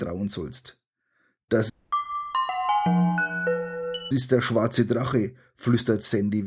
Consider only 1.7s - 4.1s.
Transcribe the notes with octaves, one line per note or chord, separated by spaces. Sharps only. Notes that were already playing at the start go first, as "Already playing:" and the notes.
D6
C6
F#5
G#5
F3
F#6
B4
F#7